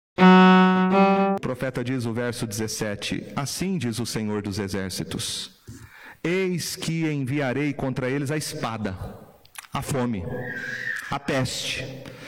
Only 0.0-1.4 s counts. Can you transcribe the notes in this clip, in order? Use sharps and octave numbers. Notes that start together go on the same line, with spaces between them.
F#3
G3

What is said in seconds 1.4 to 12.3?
profeta diz o verso 17: Assim diz o Senhor dos exércitos: Eis que enviarei contra eles a espada, a fome, a peste,